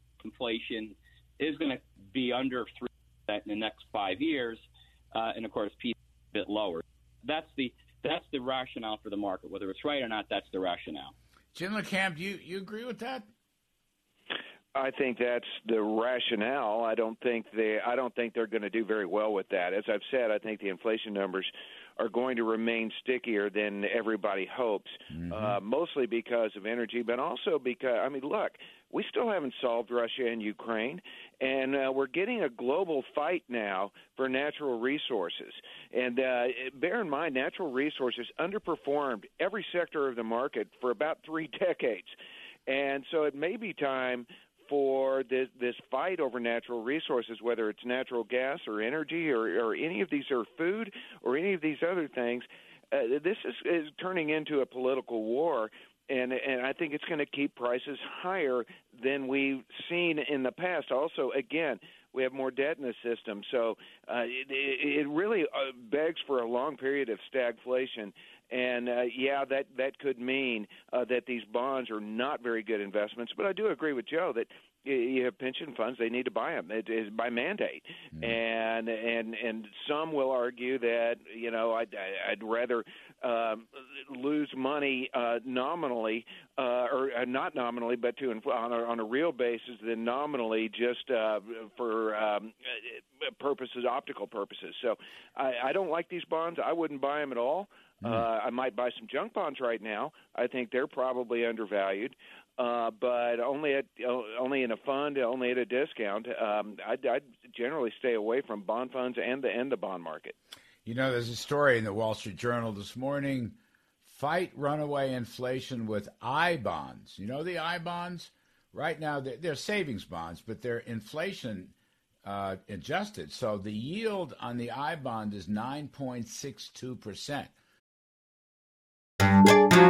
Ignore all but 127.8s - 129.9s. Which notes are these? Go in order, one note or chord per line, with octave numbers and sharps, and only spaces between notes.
G2
G#4 C5 D5
F3 F#3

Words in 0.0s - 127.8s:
inflation is going to be under three percent in the next five years, uh, and of course, P a bit lower. That's the that's the rationale for the market. Whether it's right or not, that's the rationale. Jim LaCamp, do you you agree with that? I think that's the rationale. I don't think they I don't think they're going to do very well with that. As I've said, I think the inflation numbers are going to remain stickier than everybody hopes, mm-hmm. uh, mostly because of energy, but also because I mean, look, we still haven't solved Russia and Ukraine, and uh, we're getting a global fight now for natural resources. And uh, bear in mind, natural resources underperformed every sector of the market for about three decades. And so it may be time for this this fight over natural resources, whether it's natural gas or energy or, or any of these or food or any of these other things. Uh, this is, is turning into a political war, and and I think it's going to keep prices higher than we've seen in the past. Also, again, we have more debt in the system, so uh, it, it really uh, begs for a long period of stagflation. And uh, yeah, that that could mean uh, that these bonds are not very good investments. But I do agree with Joe that you have pension funds; they need to buy them. It is by mandate, mm-hmm. and and and some will argue that you know I'd, I'd rather um, lose money uh, nominally, uh, or uh, not nominally, but to on a, on a real basis than nominally, just uh, for um, purposes, optical purposes. So I, I don't like these bonds. I wouldn't buy them at all. Mm. Uh, I might buy some junk bonds right now. I think they're probably undervalued, uh, but only at uh, only in a fund, only at a discount. Um, I'd, I'd generally stay away from bond funds and the and the bond market. You know, there's a story in the Wall Street Journal this morning. Fight runaway inflation with I bonds. You know the I bonds. Right now, they're, they're savings bonds, but they're inflation uh, adjusted. So the yield on the I bond is 9.62 percent.